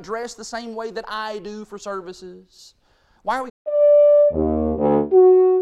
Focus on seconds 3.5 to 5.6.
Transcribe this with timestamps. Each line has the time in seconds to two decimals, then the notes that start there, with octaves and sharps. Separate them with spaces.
3.67 D5
4.32 D#2
4.77 D2
5.12 F#4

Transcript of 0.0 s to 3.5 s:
dress the same way that I do for services. Why are we